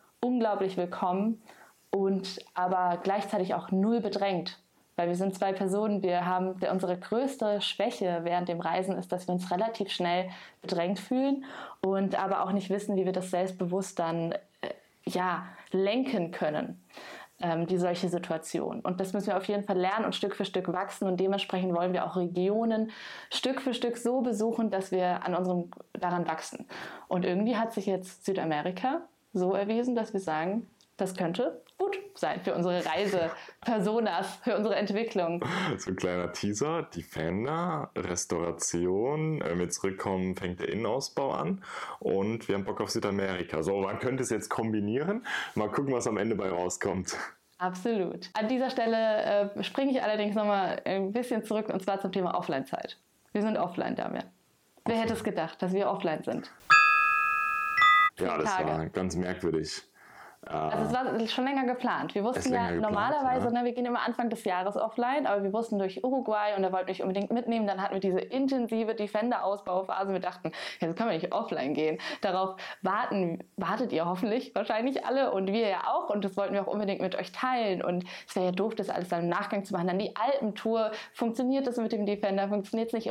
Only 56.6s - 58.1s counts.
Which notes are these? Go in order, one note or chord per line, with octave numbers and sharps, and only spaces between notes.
D#6 E6 G#6 D#7 E7
D#6 B6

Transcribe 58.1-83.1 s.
Ja, das Tage. war ganz merkwürdig. Also es war schon länger geplant. Wir wussten ja geplant, normalerweise, ja. Ne, wir gehen immer Anfang des Jahres offline, aber wir wussten durch Uruguay und er wollte mich unbedingt mitnehmen. Dann hatten wir diese intensive Defender-Ausbauphase. Wir dachten, jetzt können wir nicht offline gehen. Darauf warten, wartet ihr hoffentlich wahrscheinlich alle und wir ja auch und das wollten wir auch unbedingt mit euch teilen. Und es wäre ja doof, das alles dann im Nachgang zu machen. Dann die Alpentour, funktioniert das mit dem Defender, funktioniert es nicht?